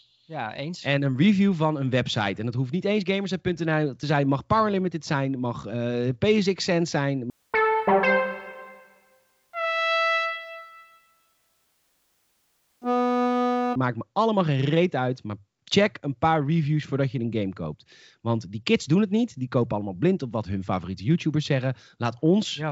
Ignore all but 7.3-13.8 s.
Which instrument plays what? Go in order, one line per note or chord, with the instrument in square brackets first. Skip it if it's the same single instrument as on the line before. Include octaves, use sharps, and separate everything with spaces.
[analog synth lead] A4
G3
C5
[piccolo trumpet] E5
[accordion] B3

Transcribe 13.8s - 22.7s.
Maakt me allemaal geen reet uit. Maar check een paar reviews voordat je een game koopt. Want die kids doen het niet. Die kopen allemaal blind op wat hun favoriete YouTubers zeggen. Laat ons, Ja.